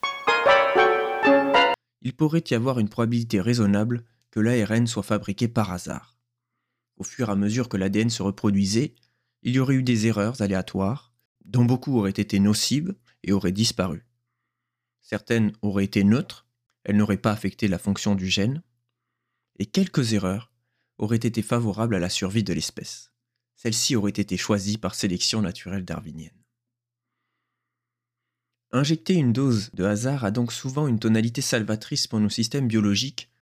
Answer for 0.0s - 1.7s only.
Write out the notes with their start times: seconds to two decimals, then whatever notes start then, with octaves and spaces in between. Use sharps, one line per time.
0.03 C#6
0.27 A#4 G#5 C6 D#6
0.46 C#5 D5 E5 G5 B5
0.76 F#4 A4 G5 C#6
1.23 C#4 G#4 A5
1.54 B4 F5 A#5 B5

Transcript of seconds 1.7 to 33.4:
il pourrait y avoir une probabilité raisonnable que l'ARN soit fabriqué par hasard. Au fur et à mesure que l'ADN se reproduisait, il y aurait eu des erreurs aléatoires, dont beaucoup auraient été nocives et auraient disparu. Certaines auraient été neutres, elles n'auraient pas affecté la fonction du gène, et quelques erreurs auraient été favorables à la survie de l'espèce. Celles-ci auraient été choisies par sélection naturelle darwinienne. Injecter une dose de hasard a donc souvent une tonalité salvatrice pour nos systèmes biologiques,